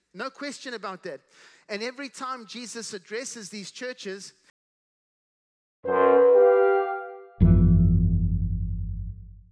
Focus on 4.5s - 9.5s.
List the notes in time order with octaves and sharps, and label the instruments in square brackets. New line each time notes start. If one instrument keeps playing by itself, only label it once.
[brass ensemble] F#2 C5 [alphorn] B4
[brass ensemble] G4 F5
[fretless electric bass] G1 F2 D3 E3